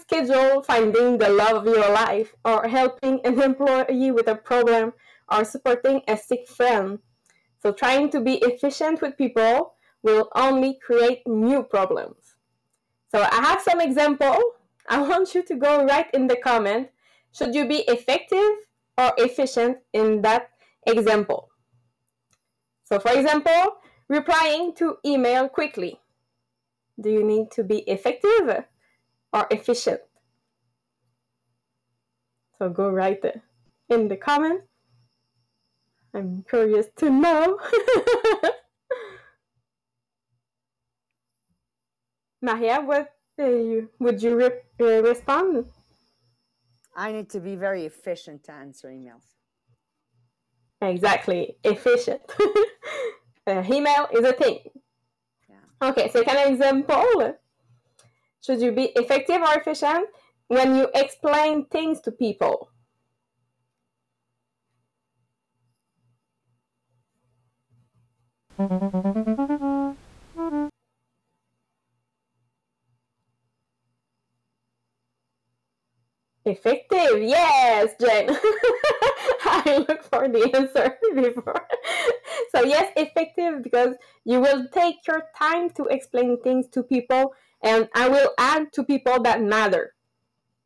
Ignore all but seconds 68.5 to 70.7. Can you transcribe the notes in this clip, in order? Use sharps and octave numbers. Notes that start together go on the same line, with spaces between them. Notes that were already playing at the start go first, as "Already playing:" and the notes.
G3
F#3
G3
F#3
G3
A3
A3
C#4
D4
C#4
E4
D4